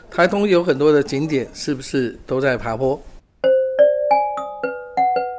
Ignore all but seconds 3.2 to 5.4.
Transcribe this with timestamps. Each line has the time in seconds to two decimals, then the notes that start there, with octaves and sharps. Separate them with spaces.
3.44 C5
3.79 D5
4.11 G#5
4.37 D#6
4.63 B4
4.97 F#5
5.16 B4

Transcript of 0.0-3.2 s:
台东有很多的景点，是不是都在爬坡？